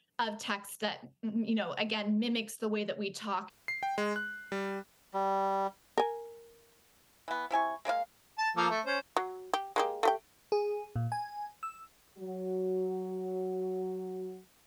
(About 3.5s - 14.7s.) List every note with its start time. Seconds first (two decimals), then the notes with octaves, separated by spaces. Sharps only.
3.68 C7
3.83 G5
3.98 G#3
4.16 F#6
4.52 G3
5.14 G3
5.98 A#4 G#5
7.28 E3 B3
7.51 C3 E4 G#5 C#6
7.85 G#3 A#3 D5 F5
8.38 A5
8.56 F3 A#3 A4
8.70 A3
8.85 C#4 C5
9.16 F#3
9.53 G4
9.76 G#3 A#3 G4
10.03 A3 G4 G5
10.52 G#4
10.96 A#2
11.12 G#5
11.63 E6
12.19 F#3 F#4